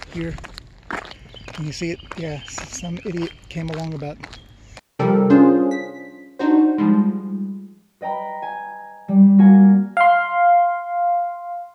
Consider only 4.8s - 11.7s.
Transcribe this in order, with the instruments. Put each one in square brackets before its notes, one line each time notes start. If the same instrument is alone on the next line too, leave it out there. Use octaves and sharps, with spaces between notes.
[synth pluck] C3 F3 G3 G4 A4 A#4
C#4 D4 F4 G#4 C5
B6
D4 D#4 F#4 C5
F3 G3 G#3
[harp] B4 D#5 G5 A#5 B5
G#5
G3
A#3 F#4 G#5
[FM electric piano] F5 C6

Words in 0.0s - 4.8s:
here. Can you see it? Yeah, some idiot came along about